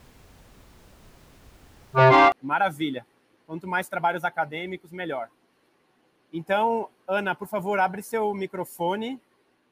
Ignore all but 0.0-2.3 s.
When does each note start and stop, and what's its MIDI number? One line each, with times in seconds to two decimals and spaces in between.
1.96 2.11 48
2.11 2.24 61
2.11 2.24 63
2.11 2.28 67
2.11 2.28 77
2.11 2.24 84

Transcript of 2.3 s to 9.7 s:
Maravilha. Quanto mais trabalhos acadêmicos, melhor. Então, Ana, por favor, abre seu microfone